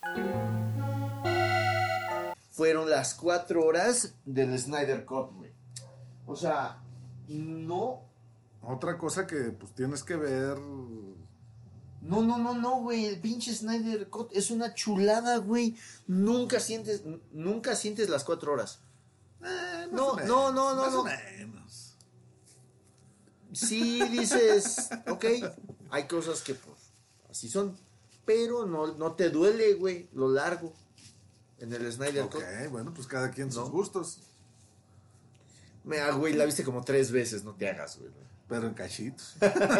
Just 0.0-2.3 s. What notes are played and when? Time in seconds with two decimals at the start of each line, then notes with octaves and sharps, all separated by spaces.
0.03 F3 G#5 F#6
0.15 G3 A#3 F#4
0.34 A2
0.76 C#4
1.24 G#2 F4 E5 F#5 F6
2.08 F3 D#5 A5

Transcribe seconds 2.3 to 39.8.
fueron las cuatro horas del Snyder Cut, güey. O sea, no. Otra cosa que pues tienes que ver... No, no, no, no, güey. El pinche Snyder Cut es una chulada, güey. Nunca sientes, nunca sientes las cuatro horas. Eh, No, menos, no, no, no, no. menos. Sí dices, ok, hay cosas que pues así son, pero no, no te duele, güey, lo largo en el Snyder Ok, Cut. bueno, pues cada quien sus No. gustos, Mira, güey, la viste como tres veces, no te hagas, güey. pero en cachitos.